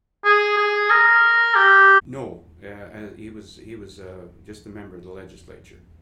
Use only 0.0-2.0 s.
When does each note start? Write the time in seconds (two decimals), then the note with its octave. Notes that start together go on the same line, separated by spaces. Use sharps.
0.25 G#4
0.57 G#4
0.91 A#4
1.55 G4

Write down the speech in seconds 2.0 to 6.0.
No, uh, uh, he was, he was uh, just a member of the legislature.